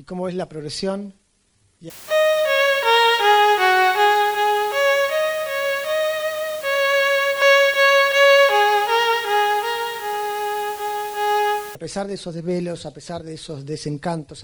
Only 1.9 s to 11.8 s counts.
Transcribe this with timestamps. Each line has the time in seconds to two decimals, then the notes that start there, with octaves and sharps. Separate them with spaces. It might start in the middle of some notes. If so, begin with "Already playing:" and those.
2.09 D#5
2.47 C#5
2.84 A#4
3.22 G#4
3.59 F#4
3.97 G#4
4.36 G#4
4.74 C#5
5.11 D#5
5.48 C#5
5.86 D#5
6.62 C#5
7.37 C#5
7.75 C#5
8.13 C#5
8.51 G#4
8.89 A#4
9.26 G#4
9.64 A#4
10.02 G#4
10.78 G#4
11.15 G#4